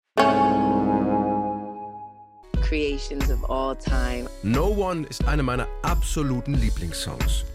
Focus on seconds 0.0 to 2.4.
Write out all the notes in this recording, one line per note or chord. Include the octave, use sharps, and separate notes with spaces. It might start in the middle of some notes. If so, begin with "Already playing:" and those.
C2 G#2 A3 C#4 G#5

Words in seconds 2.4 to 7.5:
creations of all time. No One ist einer meiner absoluten Lieblingssongs.